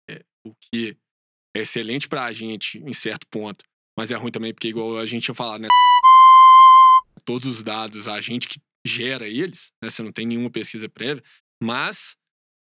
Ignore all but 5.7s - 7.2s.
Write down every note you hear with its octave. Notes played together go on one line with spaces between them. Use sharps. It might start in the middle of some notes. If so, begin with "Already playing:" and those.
Already playing: B5
C6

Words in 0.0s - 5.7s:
o que é excelente pra gente em certo ponto, mas é ruim também porque, igual a gente tinha falado, né?